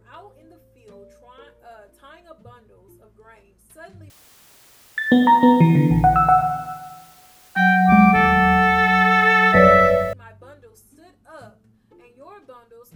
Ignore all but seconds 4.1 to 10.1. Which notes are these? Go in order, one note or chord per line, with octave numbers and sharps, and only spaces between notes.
A6
B3
A#5
B3
E3
D3
A#1
F#5
E6
F#5
F#3 F#5 G5
C#2 G#3 D6
E1 D#2 A4
G1 F2 F#3 B4 C#5 D5 E5